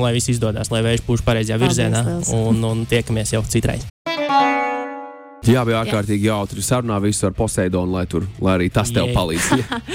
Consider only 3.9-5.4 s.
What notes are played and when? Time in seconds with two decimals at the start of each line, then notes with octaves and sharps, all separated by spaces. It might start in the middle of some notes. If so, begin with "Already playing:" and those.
4.06 E4
4.17 D4
4.29 C#4
4.40 B3